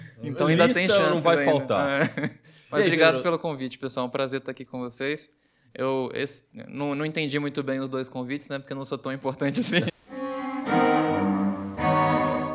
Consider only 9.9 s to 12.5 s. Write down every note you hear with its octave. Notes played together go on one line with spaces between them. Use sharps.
C4 C#4
D#3 B3 C4 D#4 A#4
G2
D#2 B3 D#4 C#5